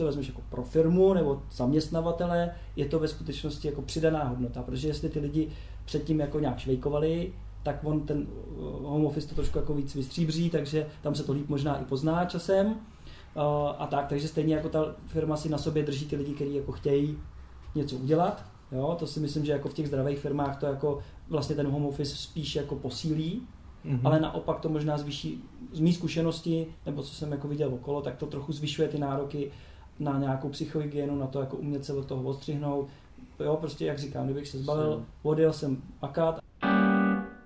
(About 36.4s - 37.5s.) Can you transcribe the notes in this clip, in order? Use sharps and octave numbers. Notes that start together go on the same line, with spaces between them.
G3 A#3 B3 C#4 G4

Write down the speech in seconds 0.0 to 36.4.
vezmeš jako pro firmu nebo zaměstnavatele, je to ve skutečnosti jako přidaná hodnota, protože jestli ty lidi předtím jako nějak švejkovali, tak on ten uh, home office to trošku jako víc vystříbří, takže tam se to líp možná i pozná časem. Uh, a tak, takže stejně jako ta firma si na sobě drží ty lidi, kteří jako chtějí něco udělat, Jo, to si myslím, že jako v těch zdravých firmách to jako vlastně ten home office spíš jako posílí, mm-hmm. ale naopak to možná zvýší z mý zkušenosti, nebo co jsem jako viděl okolo, tak to trochu zvyšuje ty nároky na nějakou psychohygienu, na to jako umět se od toho odstřihnout. Jo, prostě jak říkám, kdybych se zbalil, odjel jsem makat